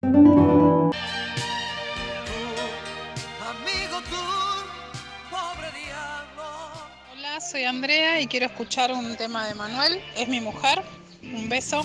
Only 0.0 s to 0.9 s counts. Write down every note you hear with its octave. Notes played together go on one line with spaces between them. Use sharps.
C4
D4
E4
E3 F#4
D4
E4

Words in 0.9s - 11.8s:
Tú, amigo, tú, pobre diablo. Hola, soy Andrea y quiero escuchar un tema de Manuel. Es mi mujer. Un beso.